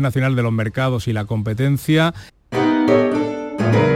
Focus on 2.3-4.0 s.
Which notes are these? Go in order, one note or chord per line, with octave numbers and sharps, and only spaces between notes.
A#3 B3 D#4 F4 G4 F#5
G4 A4 C#5 D#5
D4 A4
E2 A2 G#3 A3 F4
E2 C#3 F#3 G#4 A#4 B4